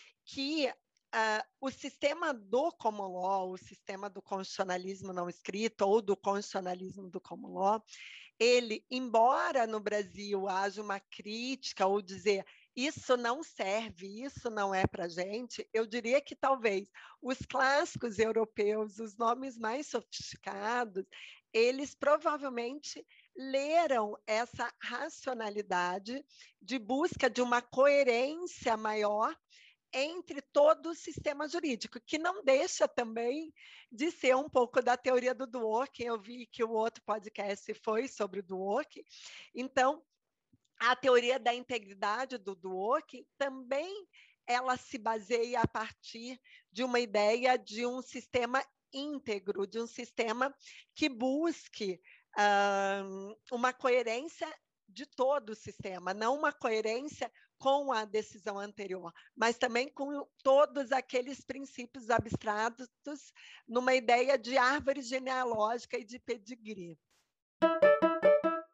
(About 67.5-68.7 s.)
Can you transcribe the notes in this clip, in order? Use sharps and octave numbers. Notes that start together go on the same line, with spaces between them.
E4
A4 D5
E4
A4 D5
E4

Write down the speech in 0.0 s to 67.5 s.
que Uh, o sistema do common law, o sistema do constitucionalismo não escrito ou do constitucionalismo do common law, ele, embora no Brasil haja uma crítica ou dizer isso não serve, isso não é para gente, eu diria que talvez os clássicos europeus, os nomes mais sofisticados, eles provavelmente leram essa racionalidade de busca de uma coerência maior entre todo o sistema jurídico, que não deixa também de ser um pouco da teoria do Dworkin. Eu vi que o outro podcast foi sobre o Dworkin. Então, a teoria da integridade do Dworkin também ela se baseia a partir de uma ideia de um sistema íntegro, de um sistema que busque uh, uma coerência de todo o sistema, não uma coerência com a decisão anterior, mas também com todos aqueles princípios abstratos numa ideia de árvore genealógica e de pedigree.